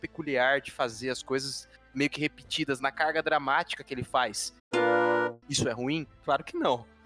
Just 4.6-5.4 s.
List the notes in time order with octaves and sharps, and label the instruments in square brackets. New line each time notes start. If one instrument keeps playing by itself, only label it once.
[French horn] A#2 [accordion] D4 A#4 [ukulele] F4 [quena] B4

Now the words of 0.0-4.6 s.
peculiar de fazer as coisas meio que repetidas na carga dramática que ele faz.